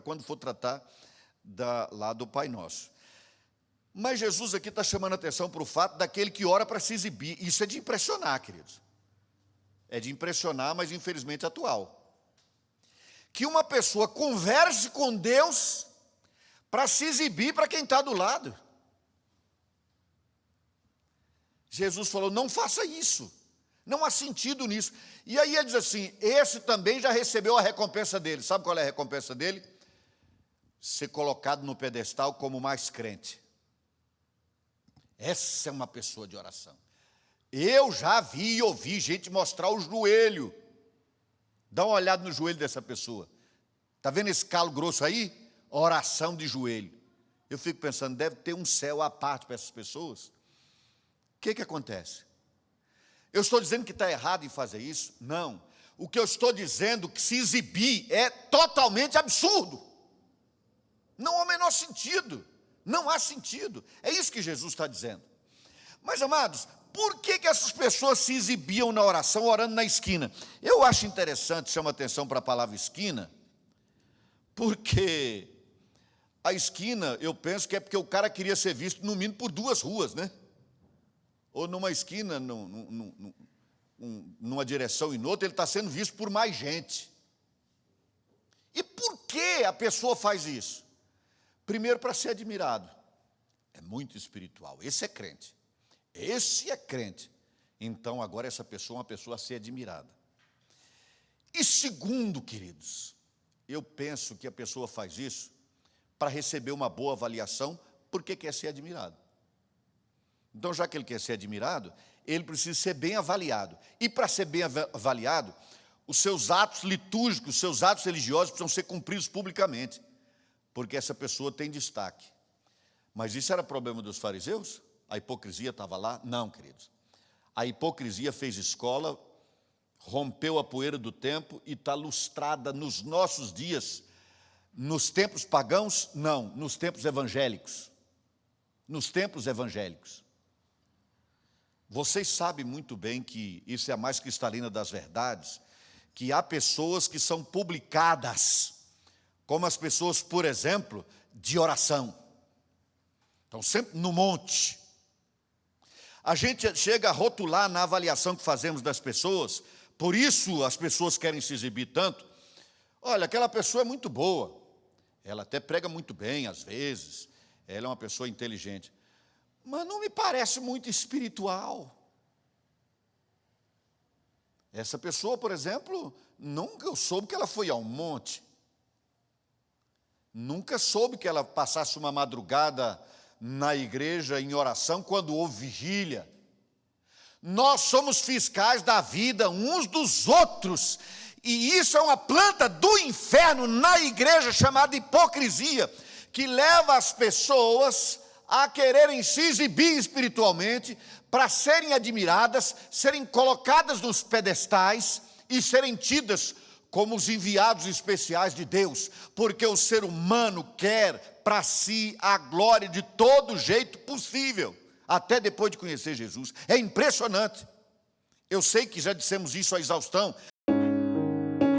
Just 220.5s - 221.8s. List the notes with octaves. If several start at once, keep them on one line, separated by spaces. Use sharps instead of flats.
G#2 C#4
D#3
C#4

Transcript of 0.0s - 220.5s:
quando for tratar da, lá do Pai Nosso. Mas Jesus aqui está chamando atenção para o fato daquele que ora para se exibir. Isso é de impressionar, queridos. É de impressionar, mas infelizmente atual. Que uma pessoa converse com Deus para se exibir para quem está do lado. Jesus falou: não faça isso. Não há sentido nisso. E aí ele diz assim: esse também já recebeu a recompensa dele. Sabe qual é a recompensa dele? Ser colocado no pedestal como mais crente. Essa é uma pessoa de oração. Eu já vi e ouvi gente mostrar o joelho. Dá uma olhada no joelho dessa pessoa. Está vendo esse calo grosso aí? Oração de joelho. Eu fico pensando, deve ter um céu à parte para essas pessoas. O que, que acontece? Eu estou dizendo que está errado em fazer isso? Não. O que eu estou dizendo que se exibir é totalmente absurdo. Não há o menor sentido. Não há sentido. É isso que Jesus está dizendo. Mas, amados, por que, que essas pessoas se exibiam na oração orando na esquina? Eu acho interessante, chama atenção para a palavra esquina, porque a esquina, eu penso que é porque o cara queria ser visto no mínimo por duas ruas, né? ou numa esquina, num, num, num, numa direção e noutra, ele está sendo visto por mais gente. E por que a pessoa faz isso? Primeiro, para ser admirado. É muito espiritual. Esse é crente. Esse é crente. Então, agora, essa pessoa é uma pessoa a ser admirada. E segundo, queridos, eu penso que a pessoa faz isso para receber uma boa avaliação, porque quer ser admirado. Então, já que ele quer ser admirado, ele precisa ser bem avaliado. E para ser bem avaliado, os seus atos litúrgicos, os seus atos religiosos precisam ser cumpridos publicamente, porque essa pessoa tem destaque. Mas isso era problema dos fariseus? A hipocrisia estava lá? Não, queridos. A hipocrisia fez escola, rompeu a poeira do tempo e está lustrada nos nossos dias. Nos tempos pagãos, não, nos tempos evangélicos. Nos tempos evangélicos. Vocês sabem muito bem que isso é a mais cristalina das verdades, que há pessoas que são publicadas, como as pessoas, por exemplo, de oração. Estão sempre no monte. A gente chega a rotular na avaliação que fazemos das pessoas, por isso as pessoas querem se exibir tanto. Olha, aquela pessoa é muito boa, ela até prega muito bem às vezes, ela é uma pessoa inteligente mas não me parece muito espiritual. Essa pessoa, por exemplo, nunca eu soube que ela foi ao monte. Nunca soube que ela passasse uma madrugada na igreja em oração quando houve vigília. Nós somos fiscais da vida uns dos outros. E isso é uma planta do inferno na igreja chamada hipocrisia, que leva as pessoas a quererem se exibir espiritualmente, para serem admiradas, serem colocadas nos pedestais e serem tidas como os enviados especiais de Deus, porque o ser humano quer para si a glória de todo jeito possível, até depois de conhecer Jesus. É impressionante. Eu sei que já dissemos isso à exaustão,